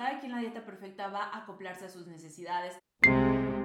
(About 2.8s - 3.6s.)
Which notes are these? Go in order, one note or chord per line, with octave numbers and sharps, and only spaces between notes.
C2 C3 G#3 C7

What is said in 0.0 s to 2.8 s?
cada quien la dieta perfecta va a acoplarse a sus necesidades,